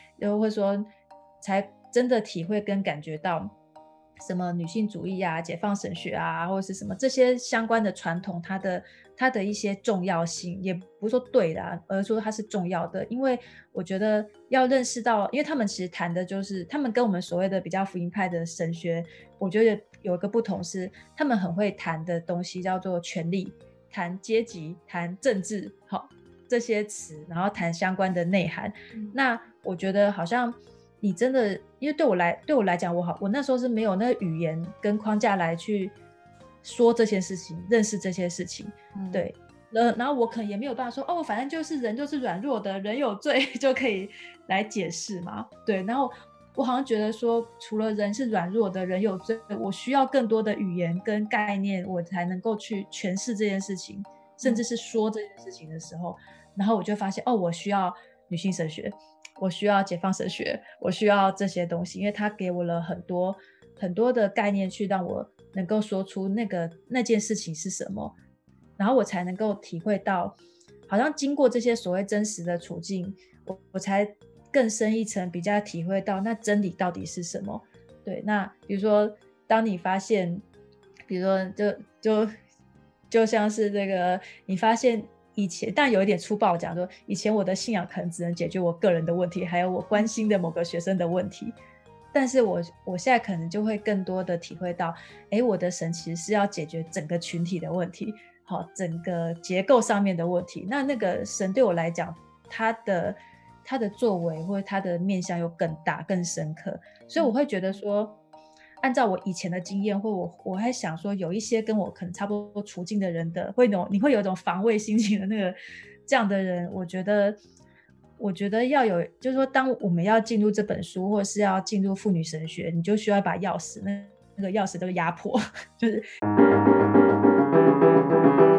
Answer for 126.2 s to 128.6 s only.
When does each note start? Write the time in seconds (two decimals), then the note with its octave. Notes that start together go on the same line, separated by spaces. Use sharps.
126.22 G#2
126.37 G3 A#3 C#4
126.51 G#2
126.65 G3 A#3 C#4
126.80 G#2
126.94 G3 A#3 C#4
127.09 G#2
127.23 G3 A#3 C#4
127.38 C#3
127.52 E3 G3
127.66 C#3
127.81 E3 G3
127.94 C#3
128.10 E3 G3
128.24 C#3
128.38 E3 G3